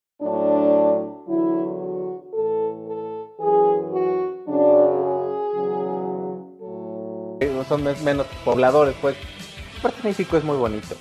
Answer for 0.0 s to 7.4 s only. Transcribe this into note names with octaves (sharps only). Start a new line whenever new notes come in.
A2 F#3 D4
E2 D3 F#3 E4
F#4
A2 E3 A4
A4
F#2 E3 G#4
F#4
F#2 C#3 F#3 D4
G#4
E2 C#3 F#3
A2 F#3 A4